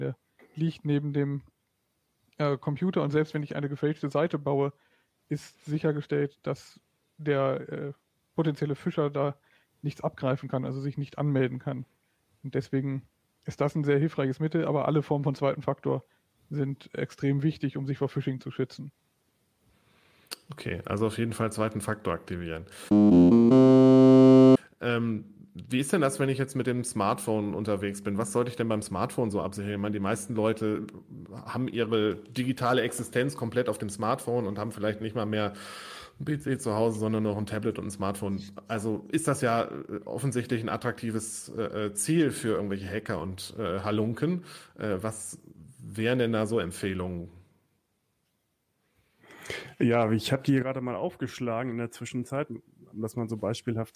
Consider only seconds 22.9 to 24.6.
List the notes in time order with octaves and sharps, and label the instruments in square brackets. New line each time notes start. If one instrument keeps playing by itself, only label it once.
[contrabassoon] G#2
F2
A#2
C3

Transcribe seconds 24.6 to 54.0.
Ähm, wie ist denn das, wenn ich jetzt mit dem Smartphone unterwegs bin? Was sollte ich denn beim Smartphone so absichern? Ich meine, die meisten Leute haben ihre digitale Existenz komplett auf dem Smartphone und haben vielleicht nicht mal mehr PC zu Hause, sondern noch ein Tablet und ein Smartphone. Also ist das ja äh, offensichtlich ein attraktives äh, Ziel für irgendwelche Hacker und äh, Halunken. Äh, was wären denn da so Empfehlungen? Ja, ich habe die gerade mal aufgeschlagen in der Zwischenzeit, um das mal so beispielhaft